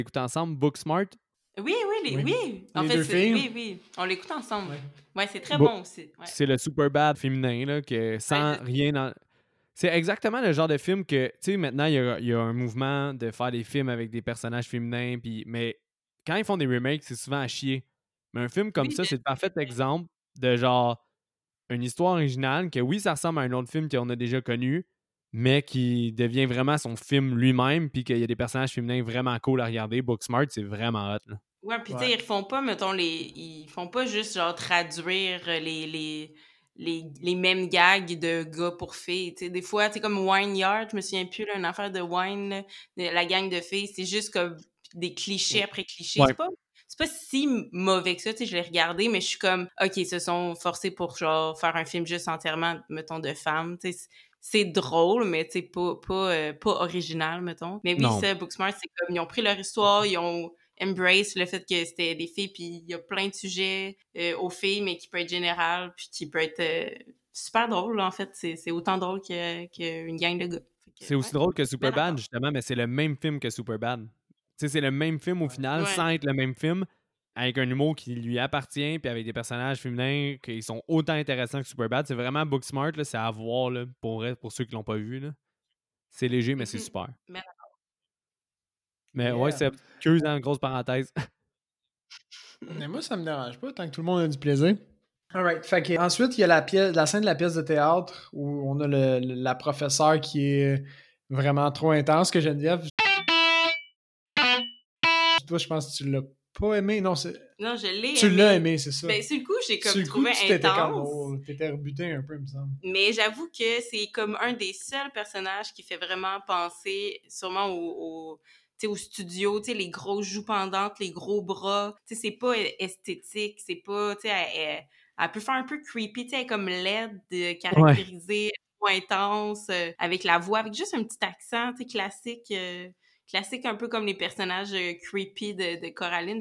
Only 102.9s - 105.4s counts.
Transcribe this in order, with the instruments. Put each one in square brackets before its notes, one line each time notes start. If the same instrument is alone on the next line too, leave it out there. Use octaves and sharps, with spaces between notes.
[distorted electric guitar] A4
G4
E4
D4
B3
E4